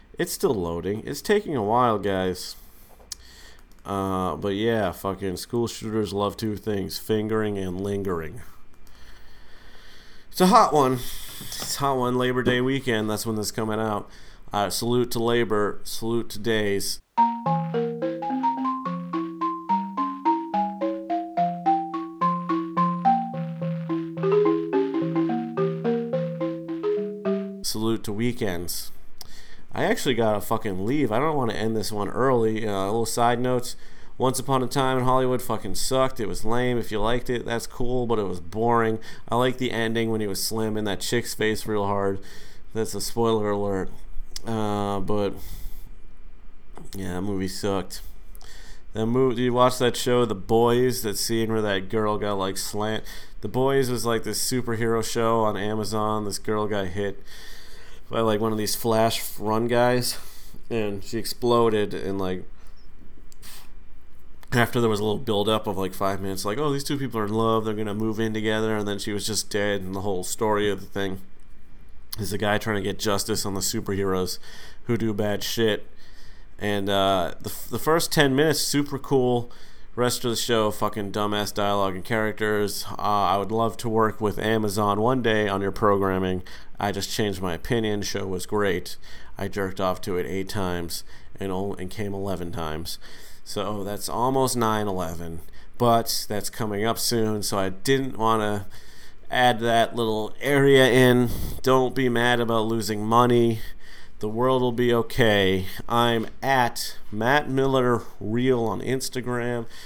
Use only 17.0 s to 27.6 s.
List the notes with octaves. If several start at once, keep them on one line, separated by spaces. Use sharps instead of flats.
A#3 A#5
E3 G#5
A#3 A#4
E4 C5
G#5
C4
A#5
C4
C6
F3 C#6
E4 C#6
E4 C6
G3 A#5
C#4 C6
E4 A#5
G3 G#5
E4 C#5
E4 F5
F3 F5
E4 G5
E4 C#6
F3 C6
E4 C#6
F3 C6
A#3 G5
E3
E3
E4
E3
G4
G#4
E4
C#4 G4
E4
E3
E4
A#3
E3 G4
A#3 A#4
E3 C5
E4 C5
E4
G#4
G3
G3 G4